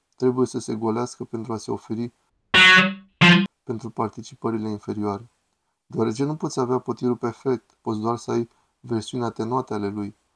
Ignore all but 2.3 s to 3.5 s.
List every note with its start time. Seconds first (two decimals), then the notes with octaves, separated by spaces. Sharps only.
2.55 F#3
3.22 F3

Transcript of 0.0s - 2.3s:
trebuie să se golească pentru a se oferi